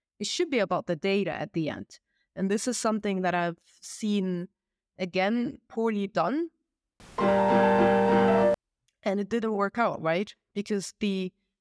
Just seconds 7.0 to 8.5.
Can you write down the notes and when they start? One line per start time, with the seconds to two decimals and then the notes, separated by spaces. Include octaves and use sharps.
7.18 A#2 G3 A#3 C6
7.28 A#5
7.38 A5
7.48 A#2 G3 A#3
7.63 A5
7.78 A#2 G3 A#3
8.08 A#2 G3 A#3 A#5
8.18 A#5
8.28 E5
8.38 D5